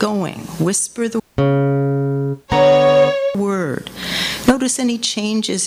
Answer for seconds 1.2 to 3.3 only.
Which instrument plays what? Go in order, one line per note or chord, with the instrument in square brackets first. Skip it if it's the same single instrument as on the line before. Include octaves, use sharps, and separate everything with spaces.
[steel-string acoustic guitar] C#3
[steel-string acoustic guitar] D3 B3 A#5 [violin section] C#5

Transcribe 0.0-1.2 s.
going. Whisper the